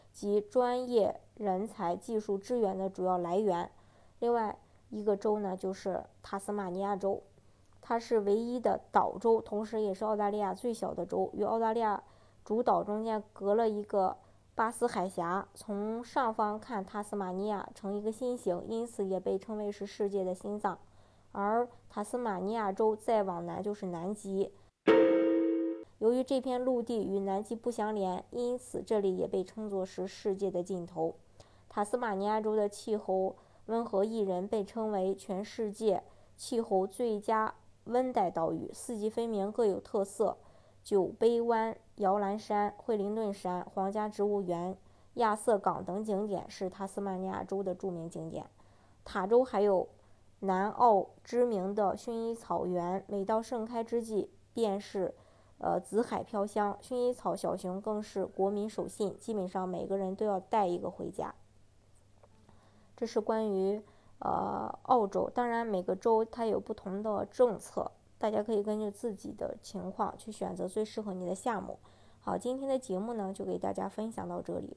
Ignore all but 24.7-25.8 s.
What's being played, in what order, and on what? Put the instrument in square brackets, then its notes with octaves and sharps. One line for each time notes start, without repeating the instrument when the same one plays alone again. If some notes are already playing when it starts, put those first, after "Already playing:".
[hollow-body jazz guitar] E4 A4 A#4 C5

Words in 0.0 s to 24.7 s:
及专业人才、技术支援的主要来源。另外一个州呢，就是塔斯马尼亚州。它是唯一的岛州，同时也是澳大利亚最小的州。与澳大利亚主岛中间隔了一个巴斯海峡，从上方看，塔斯马尼亚呈一个心形，因此也被称为是世界的心脏。而塔斯马尼亚州再往南就是南极，